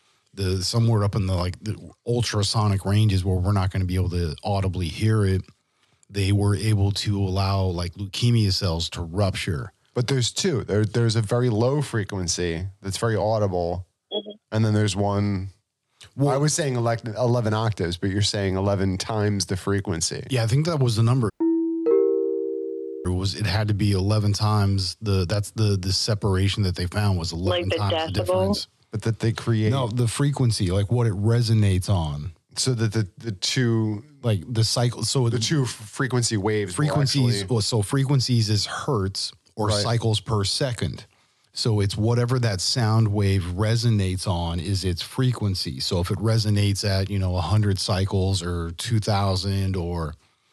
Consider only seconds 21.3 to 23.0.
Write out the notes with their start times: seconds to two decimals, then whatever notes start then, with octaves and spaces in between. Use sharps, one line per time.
21.40 E4
21.86 G4 A#4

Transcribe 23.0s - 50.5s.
It was it had to be eleven times the that's the the separation that they found was eleven the times the difference. But that they create No, the frequency, like what it resonates on, so that the, the two like the cycle. So the two frequency waves frequencies. actually- well, so frequencies is hertz or Right. cycles per second. So it's whatever that sound wave resonates on is its frequency. So if it resonates at you know hundred cycles or two thousand or